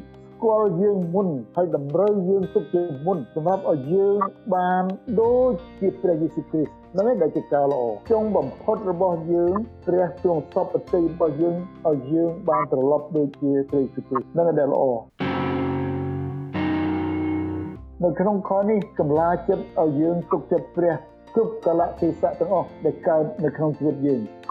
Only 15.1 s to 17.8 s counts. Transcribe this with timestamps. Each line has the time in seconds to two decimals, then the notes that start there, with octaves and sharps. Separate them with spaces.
15.20 F#2 C#3 F#3 C4
16.54 F#2 D#3 F#3 D#4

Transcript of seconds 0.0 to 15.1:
ស្គាល់យើងមុនហើយតម្រូវយើងទុកជាមុនសម្រាប់ឲ្យយើងបានដូចជាព្រះយេស៊ូវគ្រីស្ទនឹងឯងដែលជាការល្អចុងបំផុតរបស់យើងព្រះទ្រង់សពប្រតិរបស់យើងឲ្យយើងបានត្រឡប់ដូចជាព្រះយេស៊ូវគ្រីស្ទនឹងដែលល្អ